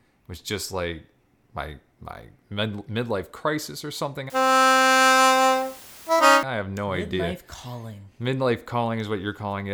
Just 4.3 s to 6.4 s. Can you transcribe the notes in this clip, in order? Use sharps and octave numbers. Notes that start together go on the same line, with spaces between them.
C4
E4
C#4 D#4